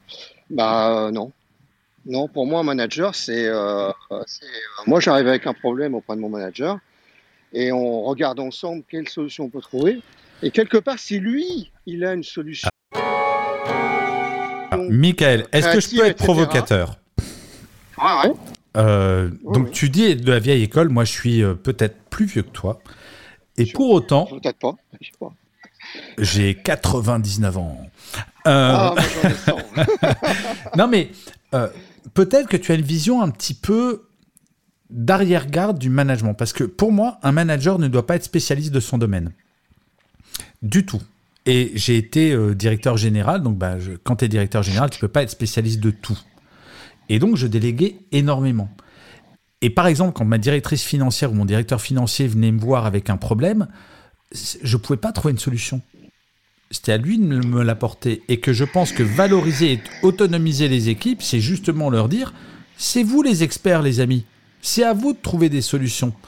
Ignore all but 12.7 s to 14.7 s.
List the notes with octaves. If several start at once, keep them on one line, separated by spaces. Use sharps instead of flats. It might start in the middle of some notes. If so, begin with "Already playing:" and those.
A3 B3 G#4 A#4 C#5 D5
C3 D#3 A#3 G4 F#5